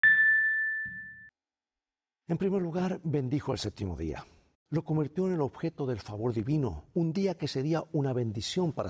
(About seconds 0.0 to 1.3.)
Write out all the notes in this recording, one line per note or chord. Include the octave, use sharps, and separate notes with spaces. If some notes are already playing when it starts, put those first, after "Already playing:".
A6